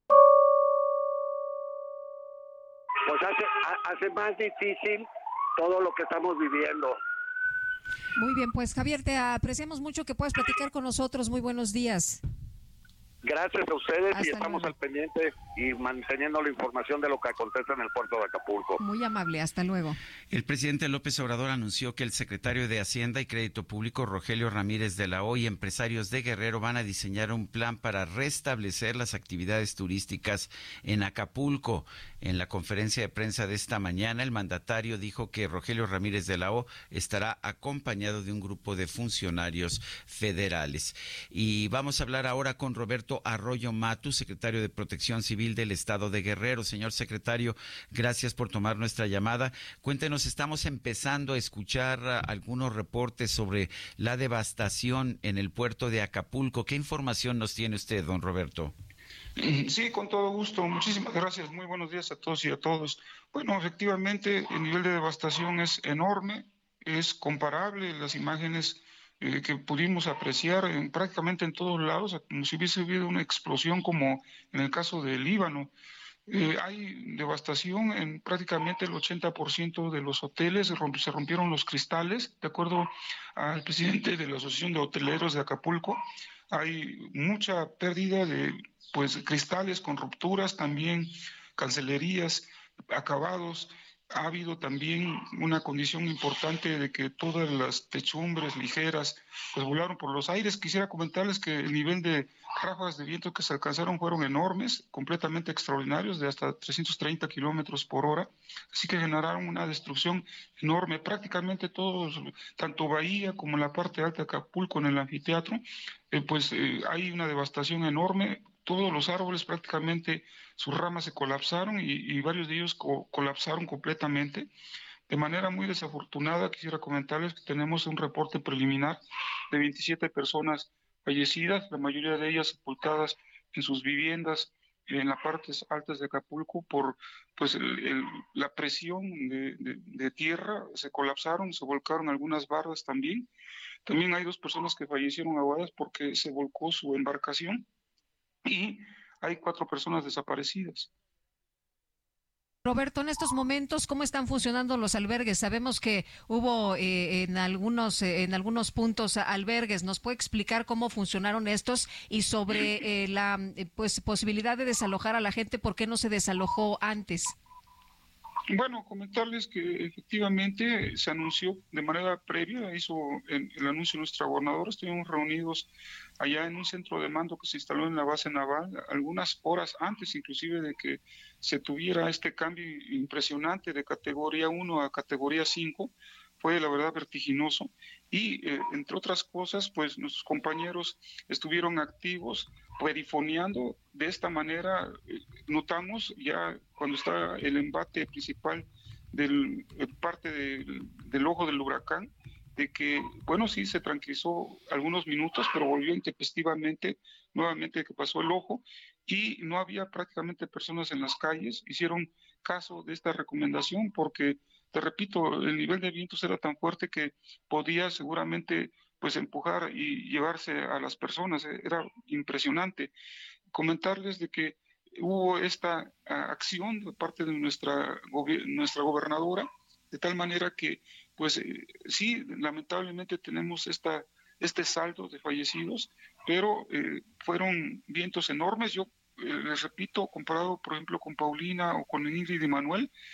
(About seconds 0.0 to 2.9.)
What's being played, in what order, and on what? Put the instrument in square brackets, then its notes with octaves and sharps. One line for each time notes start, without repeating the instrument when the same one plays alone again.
[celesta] C#5 D5 C#6 D6